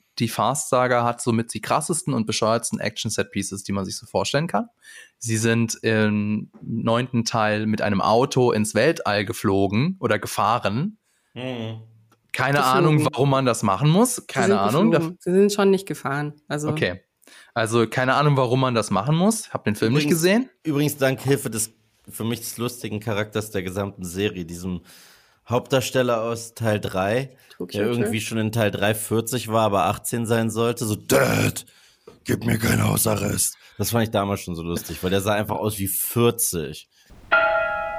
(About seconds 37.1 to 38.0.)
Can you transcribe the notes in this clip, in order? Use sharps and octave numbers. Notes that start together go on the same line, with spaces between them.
D#5 E5 G#5 F6